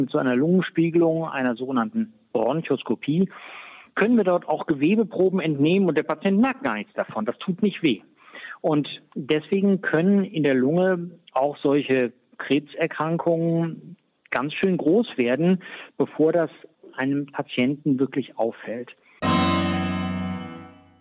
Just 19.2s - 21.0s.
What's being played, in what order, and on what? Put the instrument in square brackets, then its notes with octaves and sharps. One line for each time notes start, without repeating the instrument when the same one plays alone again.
[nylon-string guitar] F#2 A#3 D5 [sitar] E3 B3 D#5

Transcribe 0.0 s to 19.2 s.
mit so einer Lungenspiegelung, einer sogenannten Bronchoskopie, können wir dort auch Gewebeproben entnehmen und der Patient merkt gar nichts davon. Das tut nicht weh. Und deswegen können in der Lunge auch solche Krebserkrankungen ganz schön groß werden, bevor das einem Patienten wirklich auffällt.